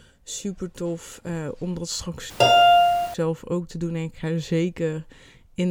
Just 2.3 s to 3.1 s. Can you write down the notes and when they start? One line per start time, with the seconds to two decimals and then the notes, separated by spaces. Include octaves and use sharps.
2.40 F5